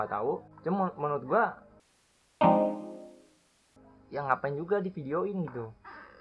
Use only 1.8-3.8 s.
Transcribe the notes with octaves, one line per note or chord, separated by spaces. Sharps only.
F3 G#3 C4 D4 D#4